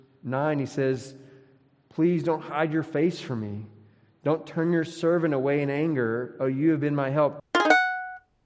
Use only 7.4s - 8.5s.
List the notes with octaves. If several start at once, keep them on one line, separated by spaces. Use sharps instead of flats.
F4
G#4
D#4
F#5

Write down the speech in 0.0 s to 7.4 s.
9, he says, Please don't hide your face from me. Don't turn your servant away in anger. Oh, you have been my help.